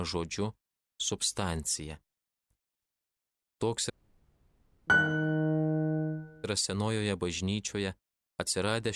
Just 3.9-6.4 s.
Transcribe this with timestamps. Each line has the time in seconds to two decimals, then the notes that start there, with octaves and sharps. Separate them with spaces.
4.90 D#3 F#6